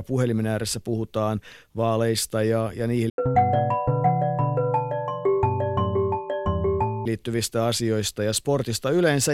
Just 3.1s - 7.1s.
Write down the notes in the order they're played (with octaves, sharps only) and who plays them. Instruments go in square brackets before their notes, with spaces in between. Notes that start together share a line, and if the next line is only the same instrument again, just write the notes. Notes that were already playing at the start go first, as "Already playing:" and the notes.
[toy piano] B4
[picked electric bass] C3
[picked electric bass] G2 B2 [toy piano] F#5
[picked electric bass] A2 C3 [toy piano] D5
[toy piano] B5
[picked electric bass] B2 D3 [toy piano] B4
[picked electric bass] C3 E3 [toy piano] F#5
[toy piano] D5
[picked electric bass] B2 D3 [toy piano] B5
[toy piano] B4
A5
D5
C6
G4
[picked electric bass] G2 B2 [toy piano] A5
[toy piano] D5
[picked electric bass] F#2 A2 [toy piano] C6
[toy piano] G4
A5
D5
[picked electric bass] E2 G2 [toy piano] C6
[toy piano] G4
[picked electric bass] A2 [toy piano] A5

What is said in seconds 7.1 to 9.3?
liittyvistä asioista ja sportista yleensä